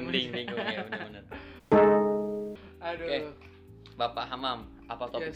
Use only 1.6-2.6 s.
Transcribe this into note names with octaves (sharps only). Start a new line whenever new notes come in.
G#3 D#4 A4